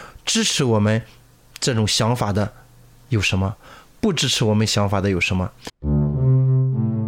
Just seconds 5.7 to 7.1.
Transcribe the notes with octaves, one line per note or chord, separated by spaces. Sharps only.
D2
C3
A2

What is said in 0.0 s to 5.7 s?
支持我们这种想法的有什么，不支持我们想法的有什么。